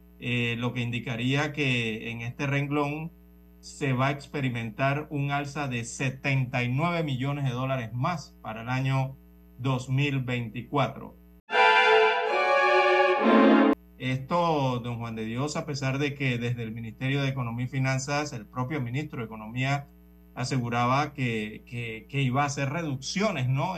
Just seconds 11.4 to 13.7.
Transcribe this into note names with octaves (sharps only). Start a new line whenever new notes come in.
A4 B4 F5 G5 A5
F#4 C#5 D5 G#5
A3 A#3 C4 C#4 D#4 F4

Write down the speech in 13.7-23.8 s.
Esto, don Juan de Dios, a pesar de que desde el Ministerio de Economía y Finanzas, el propio ministro de Economía aseguraba que, que, iba a hacer reducciones ¿no?